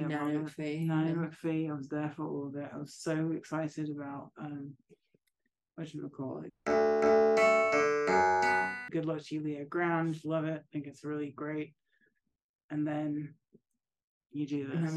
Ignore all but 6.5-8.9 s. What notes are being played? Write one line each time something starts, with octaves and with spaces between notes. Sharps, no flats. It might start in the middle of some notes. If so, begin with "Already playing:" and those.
D2
D2
A3
D3
F#2
B3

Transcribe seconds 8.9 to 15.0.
Good luck to you, Leo Grande. Love it. think it's really great. And then you do and this.